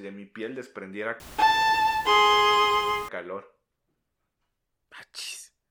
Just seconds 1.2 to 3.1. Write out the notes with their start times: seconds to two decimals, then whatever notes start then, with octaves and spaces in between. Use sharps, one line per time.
1.38 A5
2.06 G#4 C6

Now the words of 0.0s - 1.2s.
de mi piel desprendiera